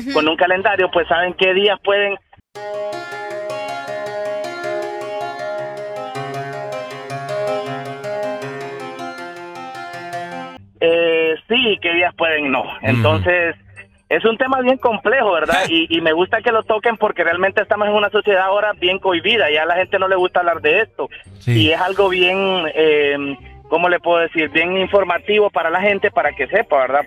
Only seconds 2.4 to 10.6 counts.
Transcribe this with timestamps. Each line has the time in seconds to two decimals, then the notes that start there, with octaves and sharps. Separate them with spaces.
2.55 G#3
2.74 C#4
2.93 F4
3.12 G#3
3.30 G#3
3.50 C#4
3.68 F4
3.88 G#3
4.06 G#3
4.25 C#4
4.44 F4
4.64 G#3
4.82 G#3
5.01 C#4
5.21 F4
5.39 G#3
5.58 C#3
5.77 G#3
5.96 C4
6.15 C#3
6.34 C#3
6.53 G#3
6.72 C4
6.91 C#3
7.10 C#3
7.29 G#3
7.47 C4
7.66 C#3
7.85 C#3
8.04 G#3
8.23 C4
8.42 C#3
8.61 F3
8.80 C4
8.99 F4
9.18 F3
9.36 F3
9.55 C4
9.75 F4
9.93 F3
10.13 F3
10.32 C4